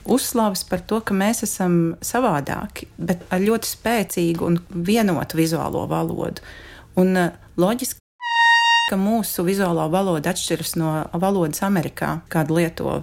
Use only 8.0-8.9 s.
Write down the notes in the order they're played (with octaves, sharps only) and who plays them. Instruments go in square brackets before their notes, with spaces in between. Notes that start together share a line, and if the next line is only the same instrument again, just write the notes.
[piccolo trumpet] A#5